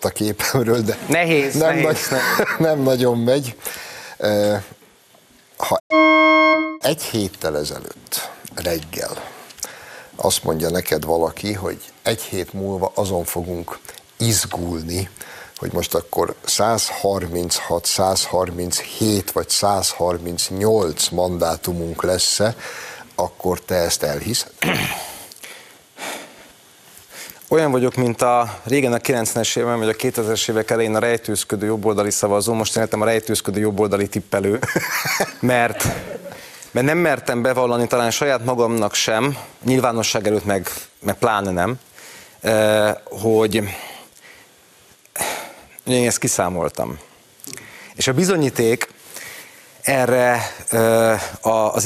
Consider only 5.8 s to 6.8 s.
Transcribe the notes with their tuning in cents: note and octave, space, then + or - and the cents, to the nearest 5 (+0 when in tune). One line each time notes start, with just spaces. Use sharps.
D#4 +20 C#6 -45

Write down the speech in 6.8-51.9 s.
egy héttel ezelőtt reggel azt mondja neked valaki, hogy egy hét múlva azon fogunk izgulni, hogy most akkor 136, 137 vagy 138 mandátumunk lesz-e, akkor te ezt elhiszed? Olyan vagyok, mint a régen a 90-es években, vagy a 2000-es évek elején a rejtőzködő jobboldali szavazó, most éltem a rejtőzködő jobboldali tippelő, mert, mert nem mertem bevallani talán saját magamnak sem, nyilvánosság előtt meg, meg pláne nem, eh, hogy én ezt kiszámoltam. És a bizonyíték erre az